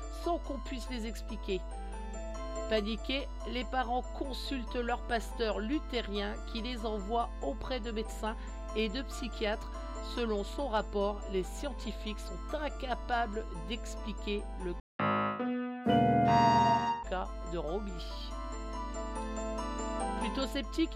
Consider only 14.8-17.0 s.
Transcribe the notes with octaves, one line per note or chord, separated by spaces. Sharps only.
G#1
B3
E1 D3 A#3 B4 F5 F#7
D#2 A#5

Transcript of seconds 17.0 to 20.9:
cas de Robbie. Plutôt sceptique,